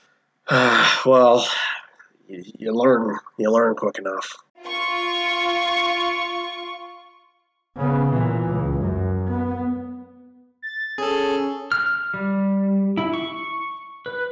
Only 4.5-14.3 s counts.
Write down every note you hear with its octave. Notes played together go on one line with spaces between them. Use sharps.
F4 C#6
C#3 B3
A#2 E3
C#2
F#2
B3
A6
C#4 G#4 A4
F6
G3
E4
C#6
B4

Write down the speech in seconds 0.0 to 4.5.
God. well, you, you learn you learn quick enough.